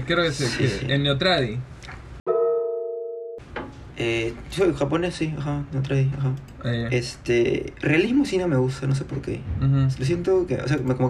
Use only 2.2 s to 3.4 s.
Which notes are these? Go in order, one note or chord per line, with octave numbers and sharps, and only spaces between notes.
F#4 A4 A#4 E5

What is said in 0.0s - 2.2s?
creo que es Sí, que- sí. en Neotradi.